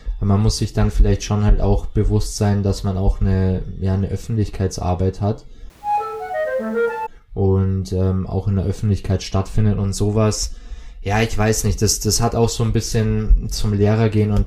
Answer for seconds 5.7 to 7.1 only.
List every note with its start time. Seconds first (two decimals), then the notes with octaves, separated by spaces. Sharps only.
5.83 G#5
5.99 A4
6.20 F#5
6.33 D#5
6.46 C5
6.59 A3
6.73 A#4
6.88 A5